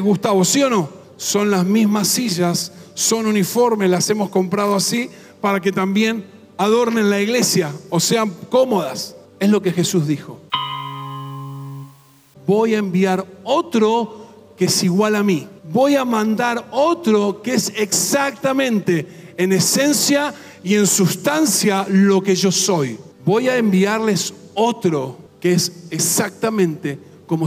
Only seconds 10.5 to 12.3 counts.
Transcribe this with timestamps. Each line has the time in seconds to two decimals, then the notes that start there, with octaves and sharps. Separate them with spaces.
10.54 C#3 B5 C6 D#6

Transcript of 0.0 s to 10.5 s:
Gustavo, ¿sí o no? Son las mismas sillas, son uniformes, las hemos comprado así para que también adornen la iglesia o sean cómodas. Es lo que Jesús dijo.